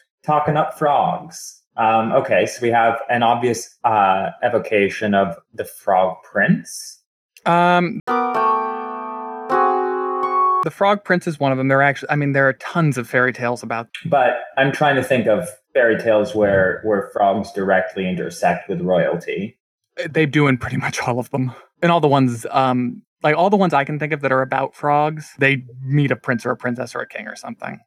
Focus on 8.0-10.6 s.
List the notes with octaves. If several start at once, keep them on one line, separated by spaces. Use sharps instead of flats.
B3 A#4 D6
A3 G5
C4 F#4 G#4
C#6